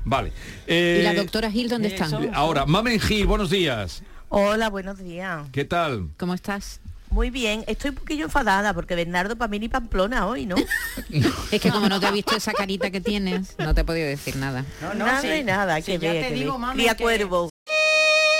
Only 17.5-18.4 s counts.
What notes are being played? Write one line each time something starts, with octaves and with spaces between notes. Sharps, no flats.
D#5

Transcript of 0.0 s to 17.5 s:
Vale. ¿Y Eh, la doctora Gil dónde están? Ahora, Mamen Gil, buenos días. Hola, buenos días. ¿Qué tal? ¿Cómo estás? Muy bien, estoy un poquillo enfadada porque Bernardo para mí ni Pamplona hoy, ¿no? Es que como no te he visto esa carita que tienes, no te he podido decir nada. No, no, Nada sí. de nada, Sí, que ya vea, te que digo, mami, Cría que- cuervo.